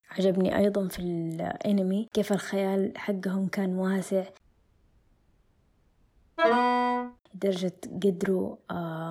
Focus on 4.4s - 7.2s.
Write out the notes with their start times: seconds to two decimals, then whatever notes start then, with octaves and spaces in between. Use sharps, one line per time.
6.38 E4
6.44 A#3
6.50 B3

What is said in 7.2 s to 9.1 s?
لدرجة قدروا